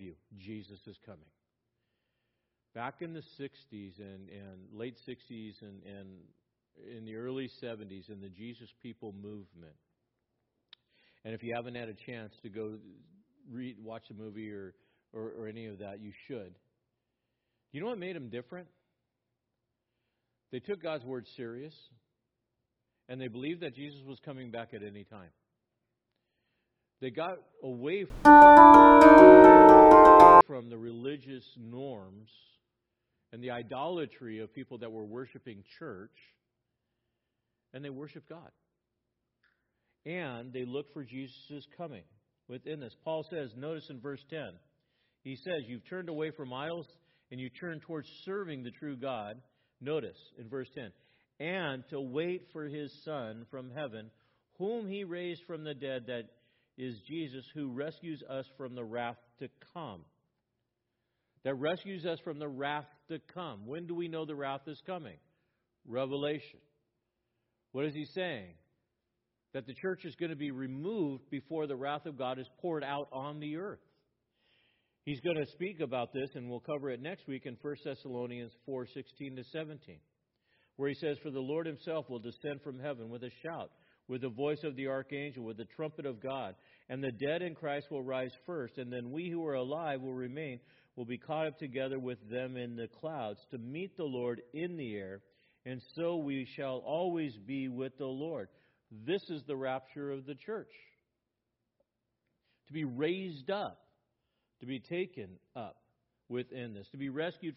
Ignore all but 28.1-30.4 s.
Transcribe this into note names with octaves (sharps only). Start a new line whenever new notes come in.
D4
D5
E4
A#4
D#4
F#3
A4
G4
F4
C5
F3